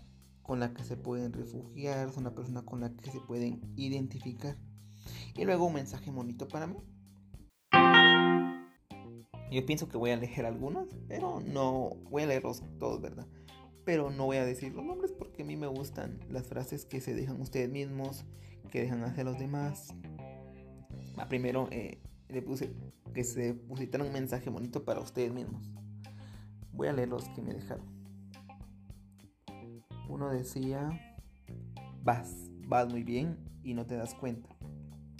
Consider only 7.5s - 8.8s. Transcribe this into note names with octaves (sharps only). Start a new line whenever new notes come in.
F3 C4 G4
A#4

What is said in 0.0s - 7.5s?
con la que se pueden refugiar, son una persona con la que se pueden identificar. Y luego un mensaje bonito para mí.